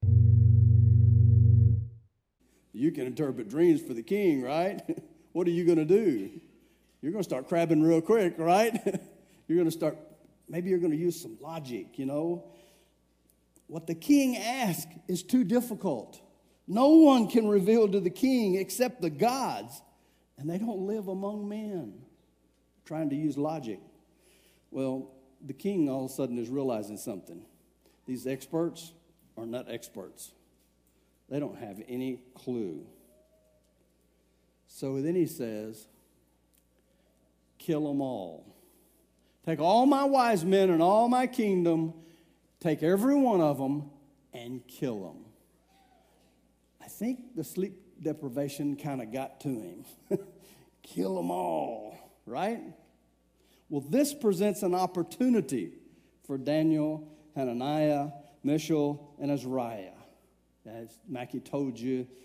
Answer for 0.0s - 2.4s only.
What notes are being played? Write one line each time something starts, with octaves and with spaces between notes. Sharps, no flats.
F#2 A#2